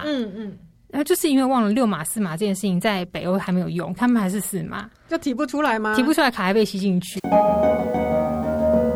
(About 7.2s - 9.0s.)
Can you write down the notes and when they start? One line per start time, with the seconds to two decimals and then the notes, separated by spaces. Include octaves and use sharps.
7.24 F#5
7.31 G#3 G#5
7.47 D#2
7.63 B3 F#5
7.79 B3
7.94 D#2 F#5
8.11 D#3
8.26 D#2
8.43 D#2
8.59 D#2
8.73 B3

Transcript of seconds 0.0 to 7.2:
嗯嗯。然后就是因为忘了六码四码这件事情，在北欧还没有用，他们还是四码，就提不出来吗？提不出来，卡还被吸进去。